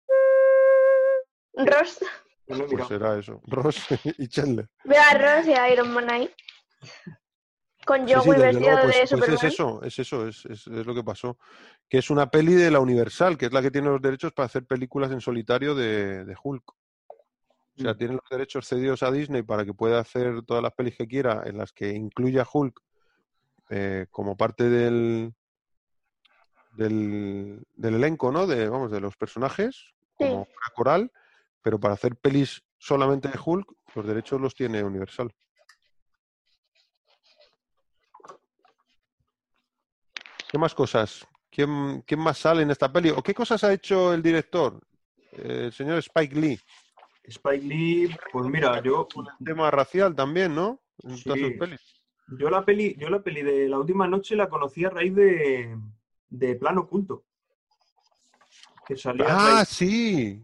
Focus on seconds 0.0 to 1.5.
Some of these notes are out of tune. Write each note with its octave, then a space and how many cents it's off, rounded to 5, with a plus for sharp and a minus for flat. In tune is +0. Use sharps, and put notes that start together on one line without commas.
C5 +30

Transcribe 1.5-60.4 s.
Ross. Pues será eso. Ross y Chandler. Ve a Ross y a Iron Man ahí. Con Sí, Joey sí, desde vestido luego, pues, de pues Superman. es eso, es eso, es, es- es lo que pasó. Que es una peli de la Universal, que es la que tiene los derechos para hacer películas en solitario de, de Hulk. O sea, Mm. tiene los derechos cedidos a Disney para que pueda hacer todas las pelis que quiera, en las que incluya a Hulk eh, como parte del, del, del elenco, ¿no? De, vamos, de los personajes, como Sí. una coral, pero para hacer pelis solamente de Hulk, los derechos los tiene Universal. ¿Qué más cosas? ¿Quién, quién más sale en esta peli? ¿O qué cosas ha hecho el director? El señor Spike Lee. Spike Lee, pues mira, yo, El tema racial también, ¿no? En todas sus Sí. pelis. yo la peli, yo la peli de la última noche la conocí a raíz de, de Plano Oculto. Que salía Ah, Clive, sí.